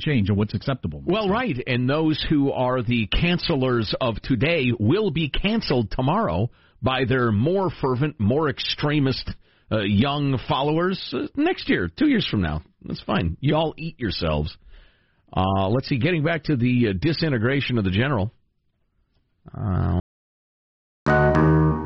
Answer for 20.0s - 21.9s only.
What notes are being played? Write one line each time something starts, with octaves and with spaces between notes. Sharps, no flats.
D2 D#5 F#5
D#2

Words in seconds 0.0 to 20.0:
change and what's acceptable. Well, right, and those who are the cancelers of today will be canceled tomorrow by their more fervent, more extremist uh, young followers uh, next year, two years from now. That's fine. You all eat yourselves. Uh, let's see. Getting back to the uh, disintegration of the general. Uh,